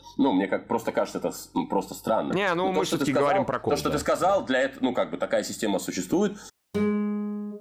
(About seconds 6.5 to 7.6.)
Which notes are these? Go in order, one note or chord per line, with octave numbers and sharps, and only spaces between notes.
G#3